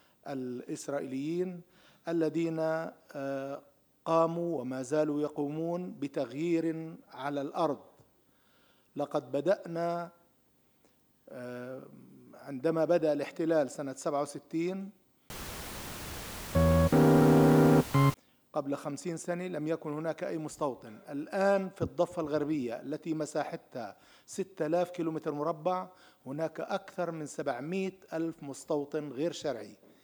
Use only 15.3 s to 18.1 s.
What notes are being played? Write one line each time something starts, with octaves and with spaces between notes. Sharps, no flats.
E2 C#5
D#3 A#3 B3 C#4 G4
C#3 C6